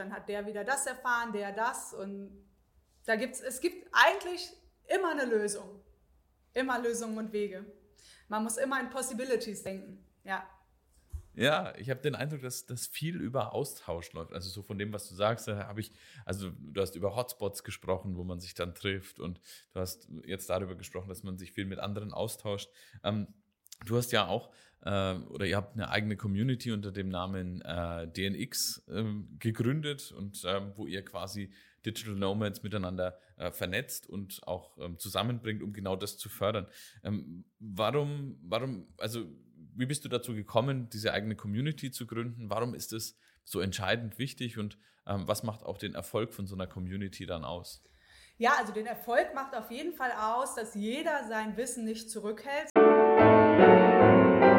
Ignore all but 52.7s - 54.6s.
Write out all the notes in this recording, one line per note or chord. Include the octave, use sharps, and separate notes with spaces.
A3 D4 F#4 A4
A2 A3 D#4 A4
F#3 A#3 F#4 A4
A2 F#3 C4
G3 C4 G4 A#4